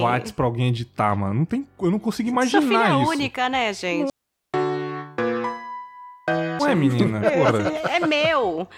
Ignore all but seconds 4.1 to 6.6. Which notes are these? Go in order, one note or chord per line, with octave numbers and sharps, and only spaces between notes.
D3 F#4
A#2 B4 D6 G#6
B5
E3 D#5 F#5 G6